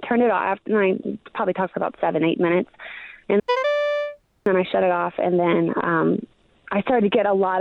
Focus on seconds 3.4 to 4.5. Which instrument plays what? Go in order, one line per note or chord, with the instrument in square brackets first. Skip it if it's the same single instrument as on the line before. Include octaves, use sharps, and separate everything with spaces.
[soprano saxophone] B4
C5
D5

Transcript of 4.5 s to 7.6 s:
then I shut it off, and then um, I started to get a lot